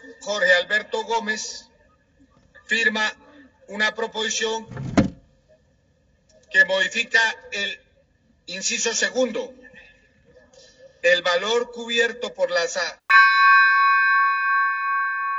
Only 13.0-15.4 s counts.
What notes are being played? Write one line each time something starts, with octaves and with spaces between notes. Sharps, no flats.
C#6 G6 A6 C#7 D#7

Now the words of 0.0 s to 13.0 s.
Jorge Alberto Gómez firma una proposición que modifica el inciso segundo. El valor cubierto por la,